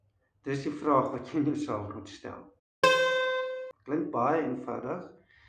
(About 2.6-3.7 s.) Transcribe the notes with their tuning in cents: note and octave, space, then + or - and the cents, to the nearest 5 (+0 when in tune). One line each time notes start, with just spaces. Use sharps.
C5 -25